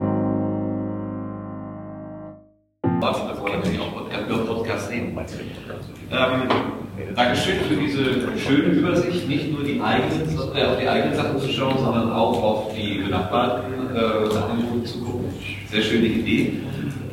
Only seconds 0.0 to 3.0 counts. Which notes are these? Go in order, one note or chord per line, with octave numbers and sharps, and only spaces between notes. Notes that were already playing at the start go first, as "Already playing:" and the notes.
Already playing: G#1 G#2 D#3 F#3 C4
A#2 F3 C4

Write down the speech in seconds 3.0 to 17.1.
Ort, also natürlich auch über Podcasts reden. Ähm, Dankeschön für diese schöne Übersicht, nicht nur die eigenen, äh, auf die eigenen Sachen zu schauen, sondern auch auf die benachbarten äh, Sachen zu gucken. Sehr schöne Idee.